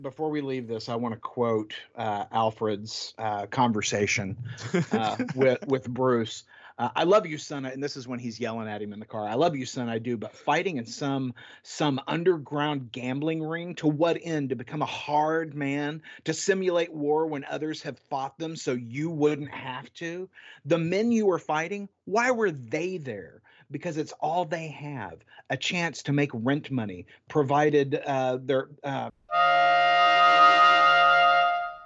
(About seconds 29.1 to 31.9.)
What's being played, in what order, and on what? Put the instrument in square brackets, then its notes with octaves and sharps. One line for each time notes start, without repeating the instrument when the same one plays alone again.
[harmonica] D#5 F5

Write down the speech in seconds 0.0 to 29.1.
Before we leave this, I want to quote uh, Alfred's uh, conversation uh, with with Bruce. Uh, I love you, son. And this is when he's yelling at him in the car. I love you, son. I do. But fighting in some some underground gambling ring to what end? To become a hard man? To simulate war when others have fought them, so you wouldn't have to? The men you were fighting, why were they there? Because it's all they have a chance to make rent money, provided uh, their uh,